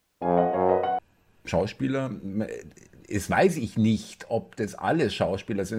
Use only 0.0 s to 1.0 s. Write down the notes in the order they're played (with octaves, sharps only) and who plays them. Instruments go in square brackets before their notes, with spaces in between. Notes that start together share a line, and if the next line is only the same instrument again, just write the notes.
[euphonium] F2 [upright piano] F5 G#5
[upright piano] D#5 F#5
[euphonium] F#2 [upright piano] C#5 F5
[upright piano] B4 D#5
F#5